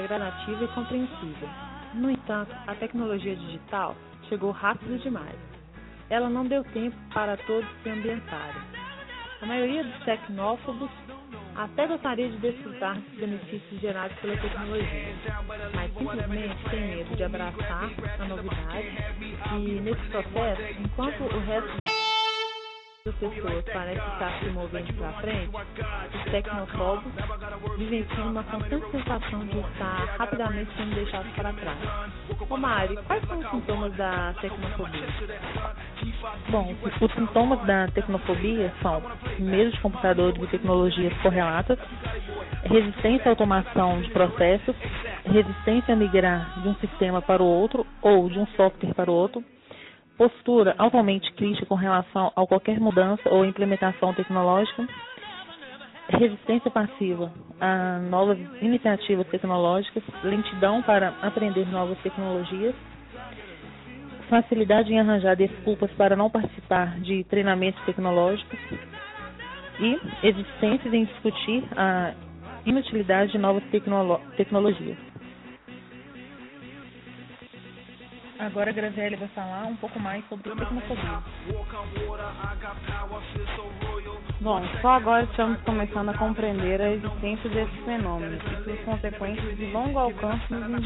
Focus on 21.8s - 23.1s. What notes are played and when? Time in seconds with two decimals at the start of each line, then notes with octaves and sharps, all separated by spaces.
21.88 A4